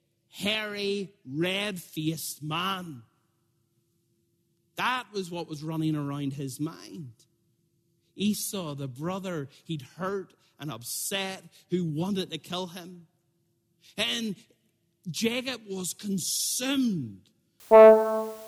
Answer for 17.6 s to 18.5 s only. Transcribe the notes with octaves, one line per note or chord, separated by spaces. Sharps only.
A3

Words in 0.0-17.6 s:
hairy, red faced man. That was what was running around his mind. Esau, the brother he'd hurt and upset, who wanted to kill him. And Jacob was consumed